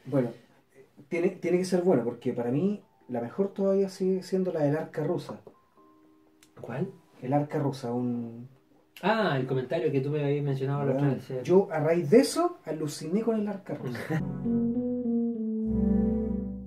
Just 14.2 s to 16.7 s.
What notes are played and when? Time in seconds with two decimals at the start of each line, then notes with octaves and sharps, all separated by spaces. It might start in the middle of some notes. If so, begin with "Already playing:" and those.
Already playing: F1 F2 C#3 F#3 B3
14.44 A#3
14.74 B3
15.05 A#3
15.35 A3
15.65 C2 A#2 G3 B3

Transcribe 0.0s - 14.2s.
Bueno, tiene, tiene que ser bueno porque para mí la mejor todavía sigue siendo la del arca rusa. ¿Cuál? El arca rusa, un... Ah, el comentario que tú me habías mencionado la otra Bueno, vez. eh. yo a raíz de eso aluciné con el arca rusa.